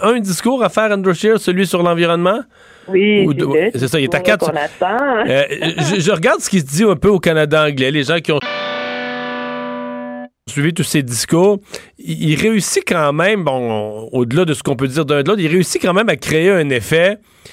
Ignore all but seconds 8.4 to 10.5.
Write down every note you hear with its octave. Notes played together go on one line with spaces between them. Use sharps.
B3 D5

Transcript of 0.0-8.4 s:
un, discours à faire, Andrew Scheer, celui sur l'environnement? Oui, c'est ça, il est à quatre. Euh, je, regarde ce qui se dit un peu au Canada anglais, les gens qui ont